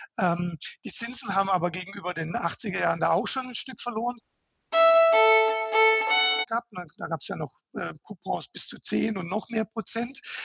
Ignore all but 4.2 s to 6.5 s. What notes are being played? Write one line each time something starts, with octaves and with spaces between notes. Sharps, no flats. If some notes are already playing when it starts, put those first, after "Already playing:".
E5
A4
A4
F#5